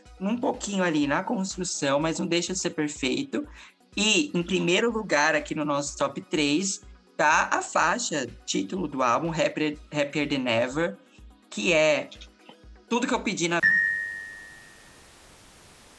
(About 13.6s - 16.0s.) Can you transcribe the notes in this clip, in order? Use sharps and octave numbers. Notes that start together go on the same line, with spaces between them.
A6 A#6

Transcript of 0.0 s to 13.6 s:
um pouquinho ali na construção, mas não deixa de ser perfeito. E em primeiro lugar aqui no nosso top 3 tá a faixa, título do álbum, Happier, Happier Than Ever, que é tudo que eu pedi na